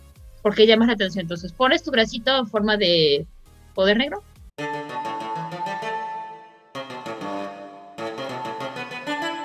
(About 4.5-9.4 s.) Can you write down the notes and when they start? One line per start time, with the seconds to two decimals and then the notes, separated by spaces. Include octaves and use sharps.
4.58 D3
4.73 D3
4.89 B2
5.05 A2
5.20 A2
5.35 E3
5.52 F3
5.66 G3
5.82 A3
6.75 C3
6.90 B2
7.06 A2
7.21 G2
7.98 A2
8.18 C3
8.29 B2
8.45 A2
8.60 C3
8.76 B3
8.91 B3
9.07 D4
9.22 E4